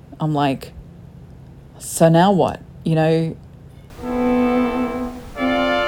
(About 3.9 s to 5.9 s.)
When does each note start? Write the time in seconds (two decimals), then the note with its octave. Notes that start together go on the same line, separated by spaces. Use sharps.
4.02 B3 C4 E4 A4
5.37 C4 F4 A4 D5 F5